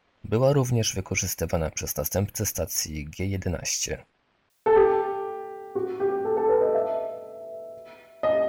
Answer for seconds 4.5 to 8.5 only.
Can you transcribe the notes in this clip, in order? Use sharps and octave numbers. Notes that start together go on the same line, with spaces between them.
A4
G4
F#4
G4
A4
A4
B4
D#5
E5
D#5